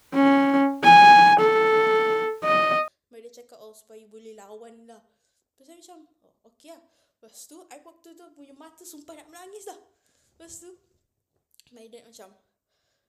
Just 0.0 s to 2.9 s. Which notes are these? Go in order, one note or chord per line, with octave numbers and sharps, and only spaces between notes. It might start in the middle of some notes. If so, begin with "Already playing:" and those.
C#4
G#5
A4
D#5